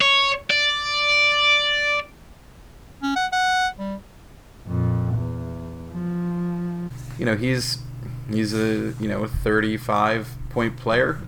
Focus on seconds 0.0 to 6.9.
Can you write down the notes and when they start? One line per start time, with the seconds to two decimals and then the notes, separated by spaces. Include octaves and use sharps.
0.01 C#5
0.51 D5
3.03 C#4
3.16 F#5
3.32 F#5
3.79 G3
4.66 F2 A#2
5.14 E2
5.92 F3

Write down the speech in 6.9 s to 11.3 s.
you know he's he's a you know 35 point player.